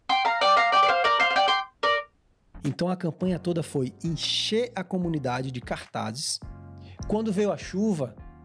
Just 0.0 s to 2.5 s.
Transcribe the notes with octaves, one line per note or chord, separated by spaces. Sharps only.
G5 C6
F5 A#5
D5 G5
F5 A#5
D5 G5
D5
C5 F5
A#4 D5
C5 F5
F5
D5 G5
G5 C6
A#4 D5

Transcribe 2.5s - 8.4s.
Então a campanha toda foi encher a comunidade de cartazes. Quando veio a chuva,